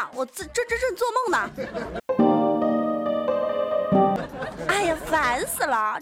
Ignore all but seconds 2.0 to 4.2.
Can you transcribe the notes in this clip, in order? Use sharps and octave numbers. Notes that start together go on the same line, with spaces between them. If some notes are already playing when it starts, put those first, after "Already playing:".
C5
A#3 D#4 G4 D5
D#5
D5
C5
D#5
D5
D#5
G3 C4 G4 D5